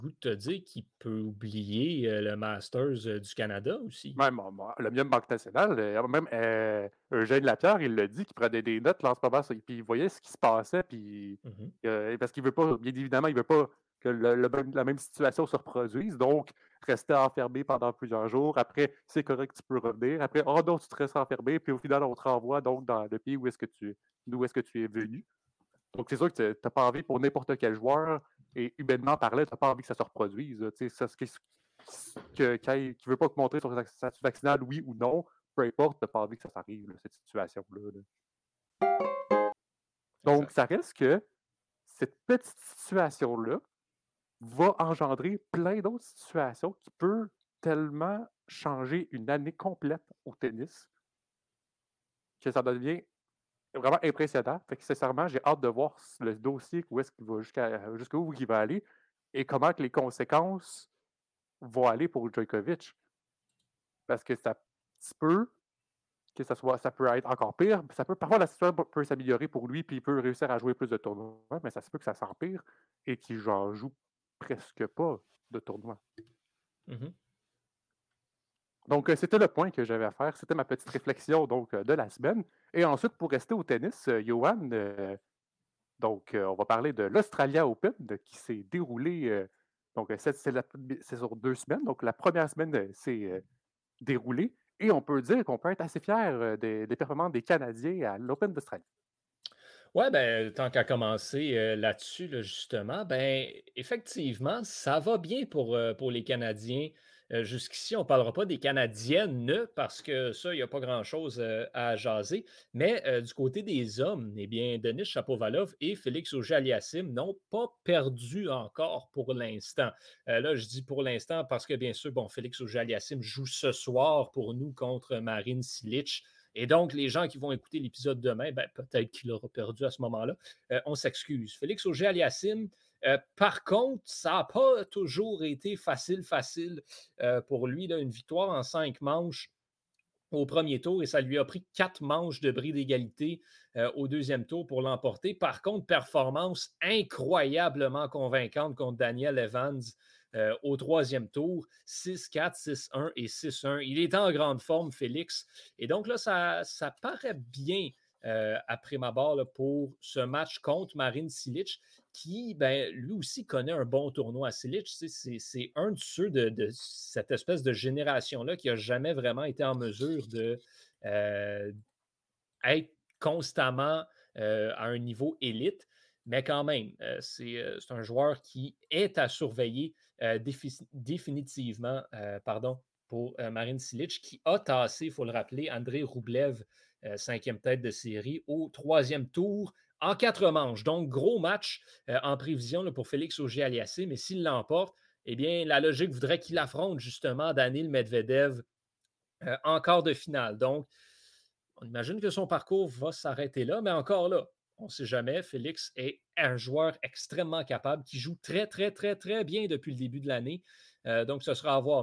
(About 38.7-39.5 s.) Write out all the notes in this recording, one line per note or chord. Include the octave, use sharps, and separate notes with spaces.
G4 F5
C5 C#5
D#4 G#4 C5